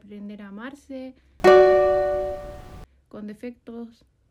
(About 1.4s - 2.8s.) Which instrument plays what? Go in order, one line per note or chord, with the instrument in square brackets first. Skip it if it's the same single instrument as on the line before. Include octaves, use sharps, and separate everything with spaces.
[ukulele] F#4 D5